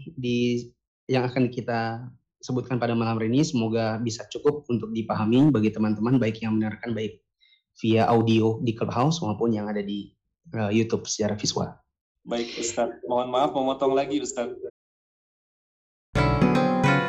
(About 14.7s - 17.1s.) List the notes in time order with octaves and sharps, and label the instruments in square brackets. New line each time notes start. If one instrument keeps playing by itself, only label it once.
[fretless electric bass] B1 [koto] D3 C#4 E4
[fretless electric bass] F#3 B3 [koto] G#4
[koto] C4
[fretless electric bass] C#3 [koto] F4 F#4 B4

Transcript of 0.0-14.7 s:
di yang akan kita sebutkan pada malam hari ini semoga bisa cukup untuk dipahami bagi teman-teman baik yang mendengarkan baik via audio di Clubhouse maupun yang ada di uh, YouTube secara visual. Baik Ustaz, mohon maaf memotong lagi Ustaz.